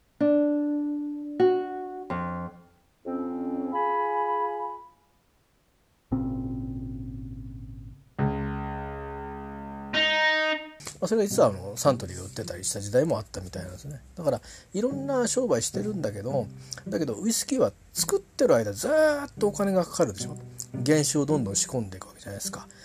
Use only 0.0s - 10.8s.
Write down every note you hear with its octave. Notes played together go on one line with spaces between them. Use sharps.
D4
F#4
F2
F2 C4 C#4
F4 G#4 G#5 B5
G#1 A#2 C#3 C4
C#2
D#4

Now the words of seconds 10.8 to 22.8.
あ、それが実はあのサントリーで売ってたりした時代もあったみたいなんですね。だから、いろんな商売してるんだけど、だけどウイスキーは作ってる間ずっとお金がかかるでしょ。原酒をどんどん仕込んでいくわけじゃないですか。